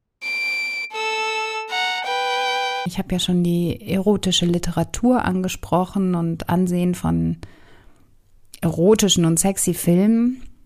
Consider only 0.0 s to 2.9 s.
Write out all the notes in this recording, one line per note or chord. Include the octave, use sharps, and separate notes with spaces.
D7
A4 E6
F#5 A#5
B4 G5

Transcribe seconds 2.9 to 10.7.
Ich habe ja schon die erotische Literatur angesprochen und Ansehen von erotischen und sexy Filmen,